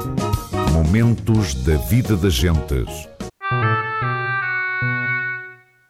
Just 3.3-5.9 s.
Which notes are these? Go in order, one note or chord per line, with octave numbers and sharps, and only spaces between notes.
G4
B2
A2 A4
A4
B2 G4
F#4
B2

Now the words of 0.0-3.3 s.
Momentos da vida das gentes